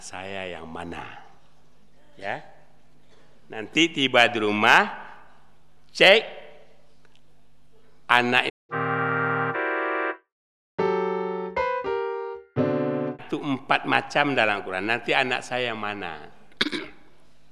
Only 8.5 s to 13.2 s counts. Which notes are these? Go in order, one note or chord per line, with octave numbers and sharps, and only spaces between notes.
A#2 D#3 C4 G4 A#4
E4 F#4 G4 A#4 C5 D5
F#3 G4 A4
B4 C5 C7
G4 A#4
B2 D3 C4 D4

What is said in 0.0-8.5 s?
saya yang mana? Ya, nanti tiba di rumah, cek anak